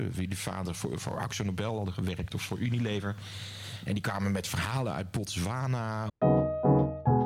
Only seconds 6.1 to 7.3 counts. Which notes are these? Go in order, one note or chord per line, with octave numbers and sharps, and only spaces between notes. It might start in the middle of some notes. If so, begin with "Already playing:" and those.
D#2 C#3 F#3 B3 D#5
D#2 C#3 F#3 B3
B2 G#3 G#5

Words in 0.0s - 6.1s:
wie de vader voor, voor Axo Nobel hadden gewerkt. Of voor Unilever. En die kwamen met verhalen uit Botswana.